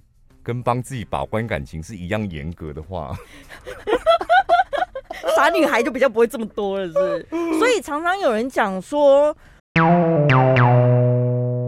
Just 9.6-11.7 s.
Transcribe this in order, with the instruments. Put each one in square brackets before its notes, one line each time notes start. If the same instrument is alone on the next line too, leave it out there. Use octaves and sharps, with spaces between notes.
[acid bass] E3
F3
E3
D3
C3
B2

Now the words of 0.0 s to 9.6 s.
跟帮自己把关感情是一样严格的话，傻女孩就比较不会这么多了，是不是？所以常常有人讲说。